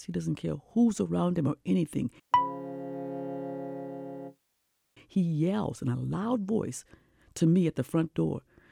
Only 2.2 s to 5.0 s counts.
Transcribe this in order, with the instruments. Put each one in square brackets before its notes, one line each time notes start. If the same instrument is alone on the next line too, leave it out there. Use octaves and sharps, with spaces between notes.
[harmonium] C#3 F3 C#4 [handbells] B5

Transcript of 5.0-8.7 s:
He yells in a loud voice to me at the front door,